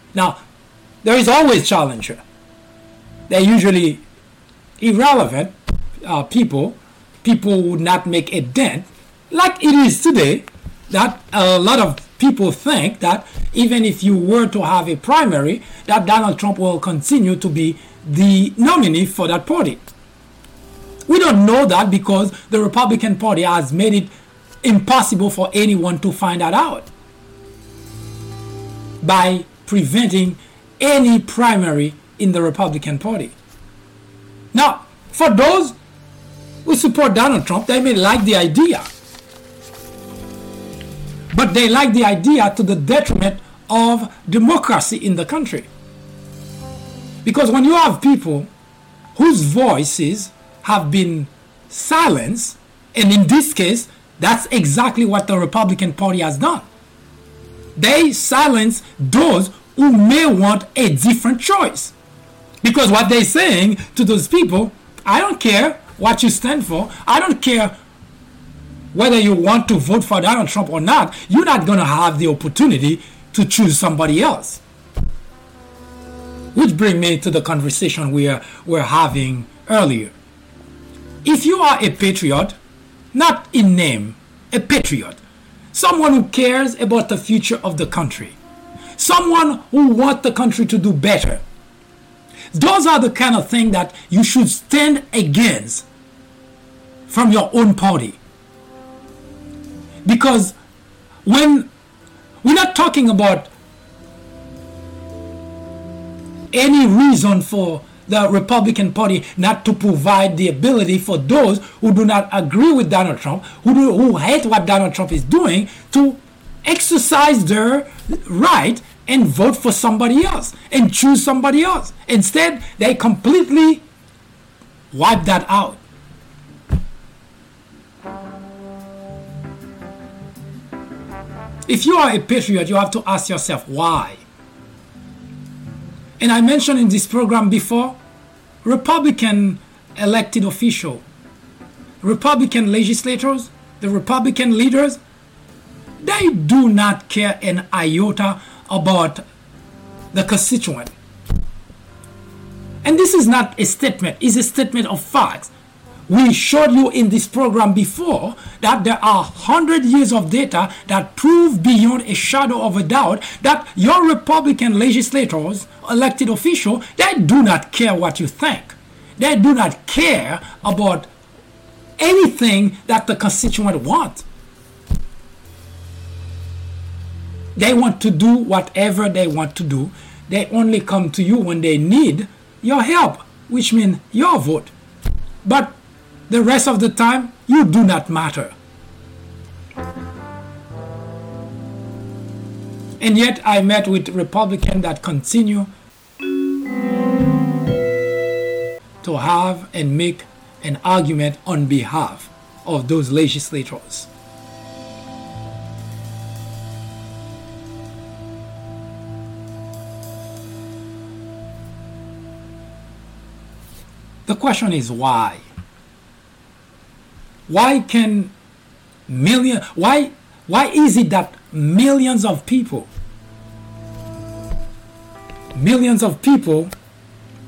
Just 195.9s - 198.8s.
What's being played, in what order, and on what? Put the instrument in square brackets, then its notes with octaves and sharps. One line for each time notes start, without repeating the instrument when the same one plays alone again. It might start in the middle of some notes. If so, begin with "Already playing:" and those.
[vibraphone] C#4 F#4
[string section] F#3 B3 C4 [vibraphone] G#3
[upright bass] D#3 C#4
[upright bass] A#2 [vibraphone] F4 B4 C#5 [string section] E5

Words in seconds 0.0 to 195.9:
Now, there is always challenger. They're usually irrelevant uh, people. People would not make a dent, like it is today. That a lot of people think that even if you were to have a primary, that Donald Trump will continue to be the nominee for that party. We don't know that because the Republican Party has made it impossible for anyone to find that out by preventing any primary in the Republican Party. Now, for those who support Donald Trump, they may like the idea, but they like the idea to the detriment of democracy in the country. Because when you have people whose voices have been silenced, and in this case, that's exactly what the Republican Party has done. They silence those who may want a different choice. Because what they're saying to those people, I don't care what you stand for, I don't care whether you want to vote for Donald Trump or not, you're not going to have the opportunity to choose somebody else. Which brings me to the conversation we are, we're having earlier. If you are a patriot, not in name, a patriot, someone who cares about the future of the country, someone who wants the country to do better, those are the kind of things that you should stand against from your own party. Because when we're not talking about any reason for the Republican Party not to provide the ability for those who do not agree with Donald Trump, who, do, who hate what Donald Trump is doing, to exercise their right and vote for somebody else and choose somebody else. Instead, they completely wipe that out. If you are a patriot, you have to ask yourself why. And I mentioned in this program before Republican elected official, Republican legislators, the Republican leaders, they do not care an iota about the constituent. And this is not a statement, it's a statement of facts. We showed you in this program before that there are 100 years of data that prove beyond a shadow of a doubt that your Republican legislators, elected officials, they do not care what you think. They do not care about anything that the constituent wants. They want to do whatever they want to do. They only come to you when they need your help, which means your vote. But the rest of the time, you do not matter. And yet, I met with Republicans that continue